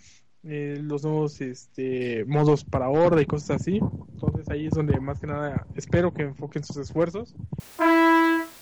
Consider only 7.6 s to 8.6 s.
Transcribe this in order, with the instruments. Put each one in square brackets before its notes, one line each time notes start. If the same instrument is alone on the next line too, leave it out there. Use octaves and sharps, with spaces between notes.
[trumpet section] E4